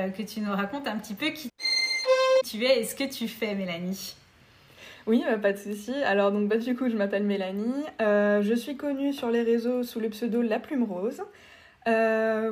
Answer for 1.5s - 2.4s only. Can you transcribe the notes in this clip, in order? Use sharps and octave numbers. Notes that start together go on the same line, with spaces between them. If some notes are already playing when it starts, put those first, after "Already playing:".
C7
C5